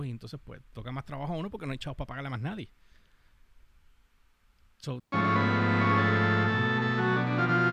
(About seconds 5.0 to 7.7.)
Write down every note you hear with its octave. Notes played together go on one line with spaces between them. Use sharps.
G#2 F3 A3 C#4 C#5
C#4 C#5
B3 B4
C#4 C#5
G#4
A3 A4
B2 A3
A3 A4
F#3 F#4
D4
D4
F3 F4
F3 F4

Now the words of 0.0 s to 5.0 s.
y entonces, pues, toca más trabajo a uno porque no hay chavos para pagarle a más nadie. So,